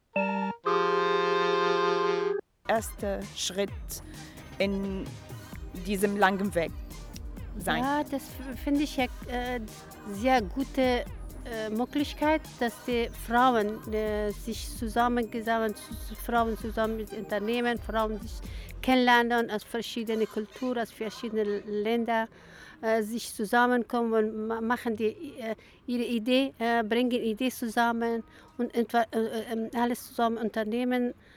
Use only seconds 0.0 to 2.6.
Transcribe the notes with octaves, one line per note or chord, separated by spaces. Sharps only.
G3 A#4 A5
F3 G4 G#4 C5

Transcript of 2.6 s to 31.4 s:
erste Schritt in diesem langen Weg sein. Ja, das f- finde ich ja äh, sehr gute äh, Möglichkeit, dass die Frauen äh, sich zusammengesammelt, Frauen zusammen mit Unternehmen, Frauen sich kennenlernen aus verschiedenen Kulturen, aus verschiedenen Ländern, äh, sich zusammenkommen und ma- machen die, äh, ihre Idee, äh, bringen Idee zusammen und äh, äh, alles zusammen unternehmen.